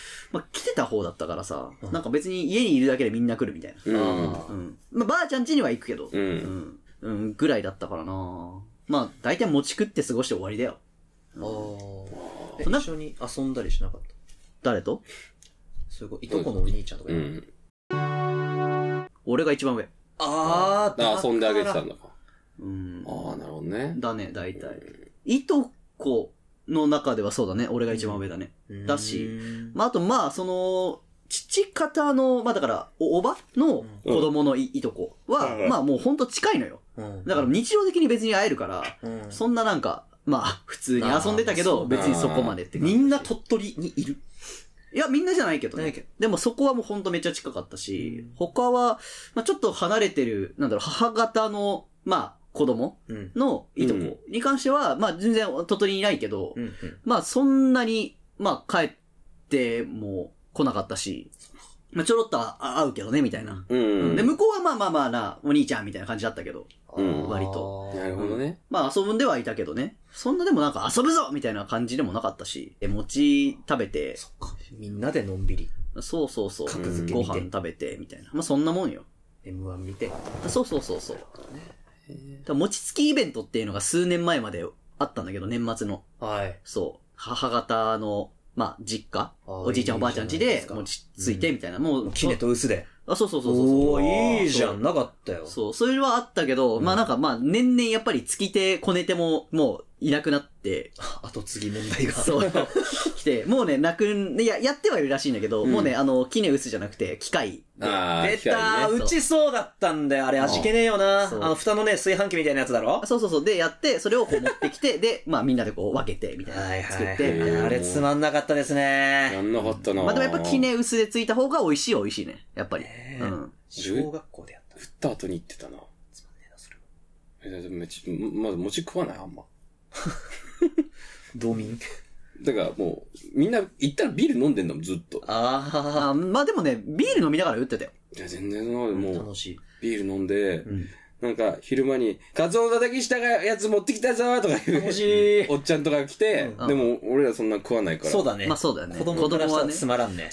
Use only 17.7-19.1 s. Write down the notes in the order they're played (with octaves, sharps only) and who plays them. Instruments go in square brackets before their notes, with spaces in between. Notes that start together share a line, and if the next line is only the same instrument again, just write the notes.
[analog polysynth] D3 F#4